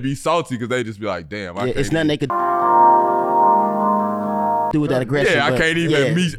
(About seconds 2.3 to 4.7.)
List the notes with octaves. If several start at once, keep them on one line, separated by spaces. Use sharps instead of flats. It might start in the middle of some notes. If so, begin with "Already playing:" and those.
Already playing: G3 D4 F4
C3
D#3 A#3
C3
D#3 A#3
D#3
G#3 D4
D#3
G#3 D4
G#2
D#3 A#3
G#2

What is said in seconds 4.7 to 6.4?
do with that aggression. Yeah, I can't even yeah. meet.